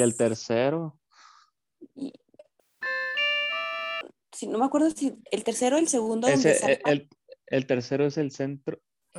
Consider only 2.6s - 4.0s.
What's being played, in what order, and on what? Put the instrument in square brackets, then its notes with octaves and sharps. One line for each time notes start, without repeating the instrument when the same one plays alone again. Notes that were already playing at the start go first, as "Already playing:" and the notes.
[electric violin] C5 [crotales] A6
[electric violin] D5 [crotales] D7 F7
[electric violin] E5 [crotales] D6